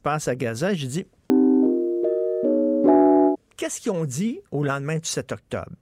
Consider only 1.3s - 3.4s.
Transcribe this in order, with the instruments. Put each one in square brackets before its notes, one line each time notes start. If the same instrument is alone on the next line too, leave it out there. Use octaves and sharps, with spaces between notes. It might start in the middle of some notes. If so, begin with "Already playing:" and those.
Already playing: [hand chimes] C4 D#4 G4
F4 A#4 D#5
F#4 A#4 D#5
B3 D#4 G#4 C#5
D4 F#4 B4 E5 G#5